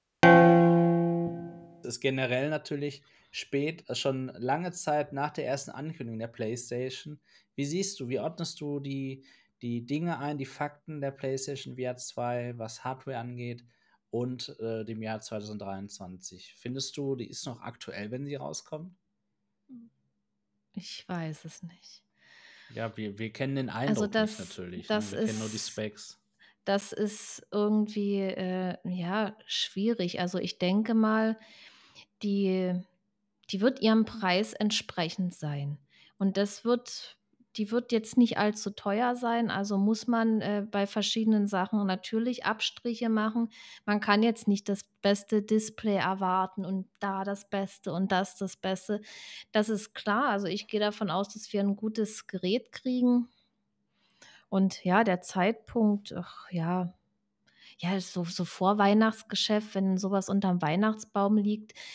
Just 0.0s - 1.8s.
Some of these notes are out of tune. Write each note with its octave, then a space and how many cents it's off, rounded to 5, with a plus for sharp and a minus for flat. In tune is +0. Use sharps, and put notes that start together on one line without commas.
F3 -45 C#4 -30 G5 -35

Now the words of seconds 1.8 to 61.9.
ist generell natürlich spät, äh, schon lange Zeit nach der ersten Ankündigung der PlayStation. Wie siehst du, wie ordnest du die, die Dinge ein, die Fakten der PlayStation VR 2, was Hardware angeht und äh, dem Jahr 2023? Findest du, die ist noch aktuell, wenn sie rauskommt? Ich weiß es nicht. Ja, wir, wir kennen den Eindruck also das, nicht natürlich. Ne? Das wir kennen nur die Specs das ist irgendwie äh, ja schwierig. Also ich denke mal, die, die wird ihrem Preis entsprechend sein. Und das wird, die wird jetzt nicht allzu teuer sein. Also muss man äh, bei verschiedenen Sachen natürlich Abstriche machen. Man kann jetzt nicht das beste Display erwarten und da das Beste und das das Beste. Das ist klar. Also ich gehe davon aus, dass wir ein gutes Gerät kriegen und ja, der Zeitpunkt, ach ja, ja, so, so vor Weihnachtsgeschäft, wenn sowas unterm Weihnachtsbaum liegt,